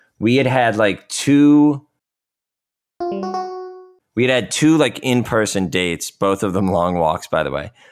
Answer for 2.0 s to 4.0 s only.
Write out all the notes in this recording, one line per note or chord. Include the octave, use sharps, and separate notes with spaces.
F4
G3
F#4
F#4